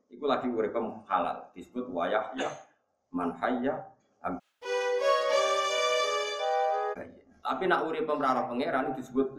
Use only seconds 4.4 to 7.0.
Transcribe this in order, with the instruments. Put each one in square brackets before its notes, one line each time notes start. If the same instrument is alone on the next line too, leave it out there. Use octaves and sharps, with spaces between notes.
[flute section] G4 [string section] B4
[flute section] B4 D#5 [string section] C#5
[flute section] G4 [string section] D5
[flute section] B4 D#5
G#4
B4 D#5 G5
G#4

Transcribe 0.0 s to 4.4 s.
Iku lagi urip halal, disebut wayah ya man hayya.